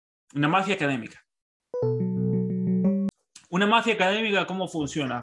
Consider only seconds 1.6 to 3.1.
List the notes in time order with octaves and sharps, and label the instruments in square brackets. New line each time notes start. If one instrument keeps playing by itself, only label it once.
[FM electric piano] B4
B2 A4
F#3
B2
F#3
F#3
F#3
G3 C#5